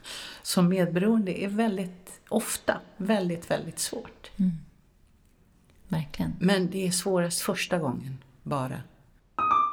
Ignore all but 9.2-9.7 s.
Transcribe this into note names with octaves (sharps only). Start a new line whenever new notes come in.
D#6
D6